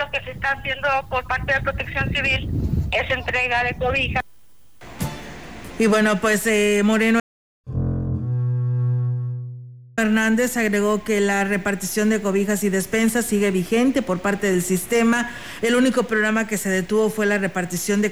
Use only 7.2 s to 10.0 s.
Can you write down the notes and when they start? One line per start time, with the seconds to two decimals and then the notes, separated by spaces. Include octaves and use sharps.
7.69 F1
8.17 B2